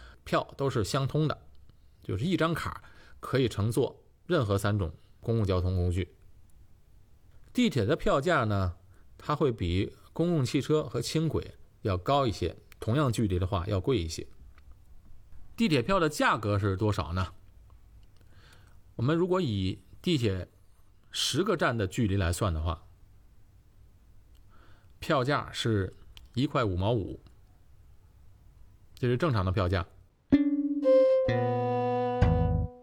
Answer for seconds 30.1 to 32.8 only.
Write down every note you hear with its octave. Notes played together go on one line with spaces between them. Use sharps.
C#4 D4
C5
A#2 B3
G#1 E2